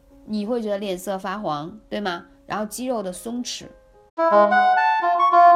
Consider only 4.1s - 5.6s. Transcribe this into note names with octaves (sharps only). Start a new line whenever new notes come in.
E4
G#3
F#5
A5
F4
C#6
F4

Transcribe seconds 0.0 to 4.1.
你会觉得脸色发黄，对吗？然后肌肉的松弛，